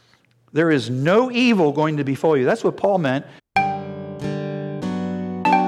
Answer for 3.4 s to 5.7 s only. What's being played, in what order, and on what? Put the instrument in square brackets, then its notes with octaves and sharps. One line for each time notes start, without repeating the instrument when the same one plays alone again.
[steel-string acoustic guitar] F#2 D3 G3 [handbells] G5
[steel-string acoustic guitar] F#2 D3 G3
G2 F#3 B3 D4 F#4
[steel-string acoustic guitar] F#3 B3 D4 F#4 [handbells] A5
[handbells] G5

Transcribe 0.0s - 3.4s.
There is no evil going to befall you. That's what Paul meant.